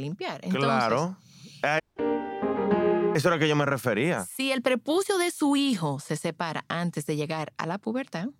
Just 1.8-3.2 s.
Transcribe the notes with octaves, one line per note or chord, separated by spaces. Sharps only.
A#3 D4 G4
G#3 C4 G#4
G3 A#3
F3 G#3